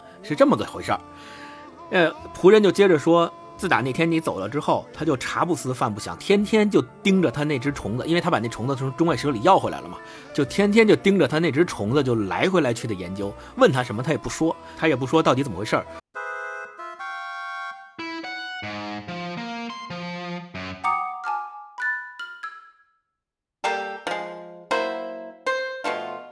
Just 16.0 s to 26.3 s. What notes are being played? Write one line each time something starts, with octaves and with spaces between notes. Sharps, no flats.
G#4 B4 C5 E5
F4 E5
F5 G5 C#6
E4
F#5
G#2
F3
A#3
C6
F3
F#2
F#5 G5 A#5 D6 D#6 C#7
G#5 A5 D6 F6
B5 F#6 A6
F6 F#7
E6 G#6
G3 A#3 G4 A4
F3 G#3
F#3 A#3 E4 C5
C5
B2 F3 A3 F4